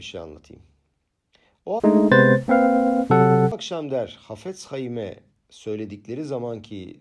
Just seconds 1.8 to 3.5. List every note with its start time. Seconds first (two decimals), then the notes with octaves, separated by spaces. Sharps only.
1.84 G#3 A3 D4 D#4
2.11 C3 G#3 B3 B4 C5 A6
2.48 A#3 C4 B4 F5
3.10 C3 F#3 A4 F#5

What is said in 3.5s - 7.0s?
akşam der Hafez Hayime söyledikleri zaman ki